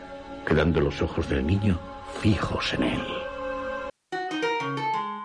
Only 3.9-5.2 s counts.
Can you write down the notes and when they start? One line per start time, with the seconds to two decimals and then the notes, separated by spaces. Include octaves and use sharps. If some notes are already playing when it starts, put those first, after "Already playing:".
4.12 F#4
4.31 D#4
4.42 A#4
4.60 C#3
4.77 A4
4.93 G#3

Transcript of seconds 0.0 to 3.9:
quedando los ojos del niño fijos en él.